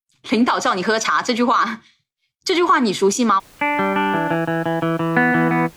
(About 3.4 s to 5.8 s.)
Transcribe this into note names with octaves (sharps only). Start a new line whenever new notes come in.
D4
G3
D4
E3
E3
E3
E3
E3
E3
B3
E3
B3